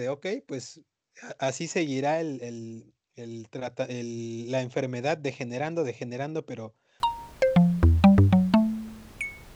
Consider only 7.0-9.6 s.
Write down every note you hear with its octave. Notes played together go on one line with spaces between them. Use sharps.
A#5
C5
F3
E2
G3
G2
F#3
A3
C#7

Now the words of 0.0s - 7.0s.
de, ok, pues así seguirá el, el, la enfermedad degenerando, degenerando, pero